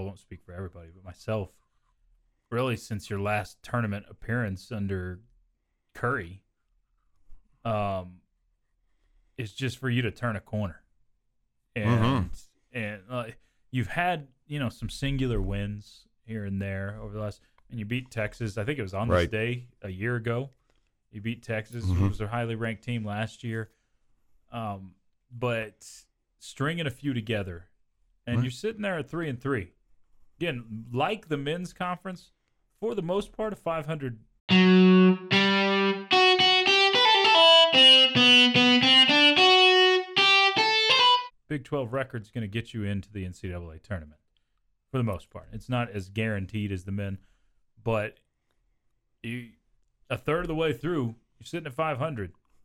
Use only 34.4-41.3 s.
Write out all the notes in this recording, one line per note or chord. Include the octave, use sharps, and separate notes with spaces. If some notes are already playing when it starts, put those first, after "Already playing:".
F#3
G3
F#4
F#4
G4
B4
A4
G4
A4
E4
C4
B3
B3
C4
D4
F#4
G4
A4
C5
B4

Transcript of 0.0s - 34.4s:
won't speak for everybody, but myself, really since your last tournament appearance under Curry, um, is just for you to turn a corner, and and uh, you've had you know some singular wins here and there over the last, and you beat Texas. I think it was on this Right. day a year ago. You beat Texas, who was a highly ranked team last year. Um, but stringing a few together, and you're sitting there at three and three. Again, like the men's conference, for the most part, a 500